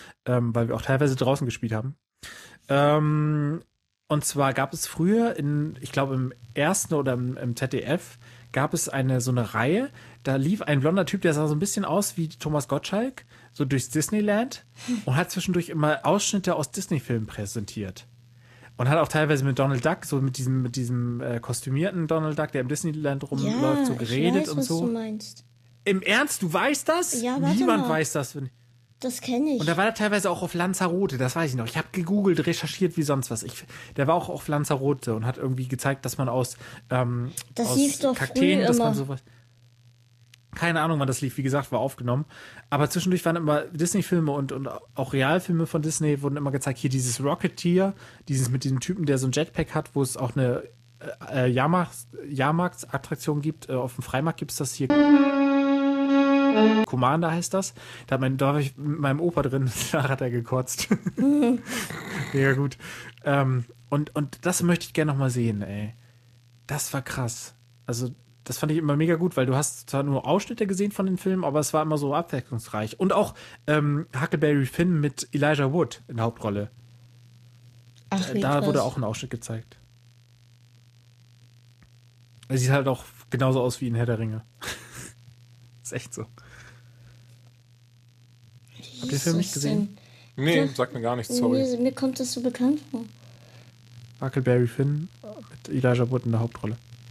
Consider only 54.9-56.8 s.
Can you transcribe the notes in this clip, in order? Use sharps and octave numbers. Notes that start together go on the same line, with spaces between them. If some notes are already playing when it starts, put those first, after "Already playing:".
Already playing: D4
C#4
C#4
A3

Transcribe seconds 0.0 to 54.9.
ähm, weil wir auch teilweise draußen gespielt haben. Ähm, und zwar gab es früher in, ich glaube im ersten oder im, im ZDF, gab es eine so eine Reihe, da lief ein blonder Typ, der sah so ein bisschen aus wie Thomas Gottschalk, so durchs Disneyland und hat zwischendurch immer Ausschnitte aus Disney-Filmen präsentiert. Und hat auch teilweise mit Donald Duck, so mit diesem, mit diesem äh, kostümierten Donald Duck, der im Disneyland rumläuft, so geredet ich weiß, und was so. du meinst. Im Ernst, du weißt das? Ja, warte Niemand mal. weiß das. Das kenne ich. Und da war er teilweise auch auf Lanzarote, das weiß ich noch. Ich habe gegoogelt, recherchiert wie sonst was. Ich, der war auch auf Lanzarote und hat irgendwie gezeigt, dass man aus, ähm, Das aus Kakteen, dass man sowas. Keine Ahnung, wann das lief. Wie gesagt, war aufgenommen. Aber zwischendurch waren immer Disney-Filme und, und auch Realfilme von Disney wurden immer gezeigt. Hier dieses Rocketeer, dieses mit diesem Typen, der so ein Jetpack hat, wo es auch eine äh, Jahrmarkt, Jahrmarktsattraktion gibt. Äh, auf dem Freimarkt gibt's das hier.